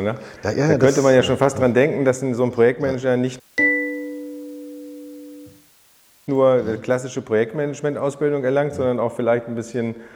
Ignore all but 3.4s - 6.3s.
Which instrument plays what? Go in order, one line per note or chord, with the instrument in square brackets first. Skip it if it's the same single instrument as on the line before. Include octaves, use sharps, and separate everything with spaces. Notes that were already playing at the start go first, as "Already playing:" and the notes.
[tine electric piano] D4 B4 [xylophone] B6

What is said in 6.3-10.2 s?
nur klassische Projektmanagement-Ausbildung erlangt, sondern auch vielleicht ein bisschen